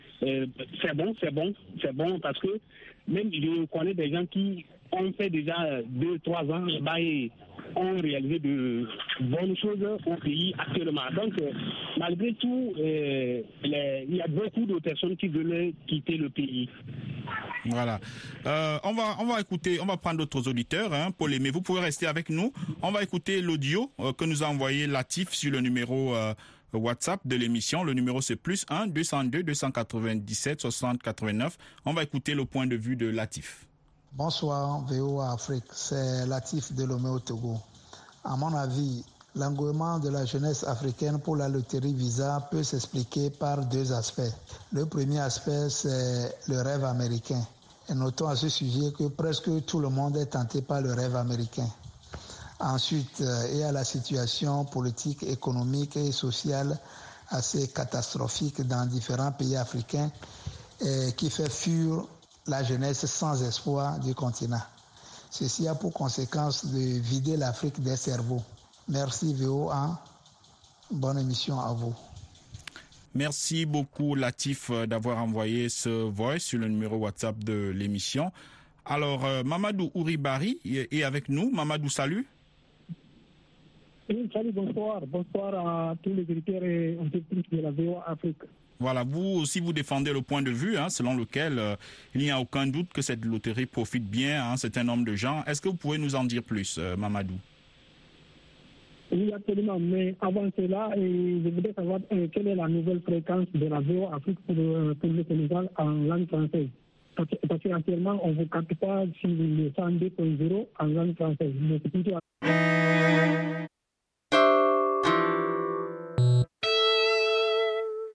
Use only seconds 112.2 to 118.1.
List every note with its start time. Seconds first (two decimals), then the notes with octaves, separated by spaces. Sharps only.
112.43 E3 D#4
114.32 D4 G4 C5 E5 C#6 D6
115.03 E3 F3 D4
116.18 B2
116.64 A4 E5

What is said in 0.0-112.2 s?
c'est bon, c'est bon, c'est bon parce que même je connais des gens qui ont fait déjà deux, trois ans là-bas et ont réalisé de bonnes choses au pays actuellement. Donc, malgré tout, il y a beaucoup de personnes qui veulent quitter le pays. Voilà. Euh, on va on va écouter, on va prendre d'autres auditeurs, hein, Paul mais vous pouvez rester avec nous. On va écouter l'audio euh, que nous a envoyé Latif sur le numéro euh, WhatsApp de l'émission. Le numéro c'est plus 1 202 297 60 89. On va écouter le point de vue de Latif. Bonsoir VOA Afrique, c'est Latif de Lomé au Togo. À mon avis, L'engouement de la jeunesse africaine pour la loterie Visa peut s'expliquer par deux aspects. Le premier aspect, c'est le rêve américain. Et notons à ce sujet que presque tout le monde est tenté par le rêve américain. Ensuite, il y a la situation politique, économique et sociale assez catastrophique dans différents pays africains qui fait fuir la jeunesse sans espoir du continent. Ceci a pour conséquence de vider l'Afrique des cerveaux. Merci VOA. Bonne émission à vous. Merci beaucoup Latif euh, d'avoir envoyé ce voice sur le numéro WhatsApp de l'émission. Alors euh, Mamadou Ouribari est avec nous. Mamadou, salut. Oui, salut, bonsoir. Bonsoir à tous les directeurs et entreprises de la VOA Afrique. Voilà, vous aussi vous défendez le point de vue hein, selon lequel euh, il n'y a aucun doute que cette loterie profite bien à un certain nombre de gens. Est-ce que vous pouvez nous en dire plus, Mamadou? Oui, absolument. Mais avant cela, je voudrais savoir euh, quelle est la nouvelle fréquence de la VO Afrique pour, euh, pour le Sénégal en langue française? Parce, qu'actuellement, on vous capte pas sur le 102.0 en langue française, mais c'est plutôt en